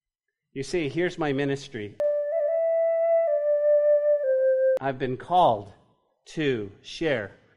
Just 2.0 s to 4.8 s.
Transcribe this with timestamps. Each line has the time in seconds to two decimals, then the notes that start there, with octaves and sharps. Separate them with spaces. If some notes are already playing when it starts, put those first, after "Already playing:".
Already playing: D5
2.32 E5
2.40 D5
2.48 E5
3.27 D5
4.23 C5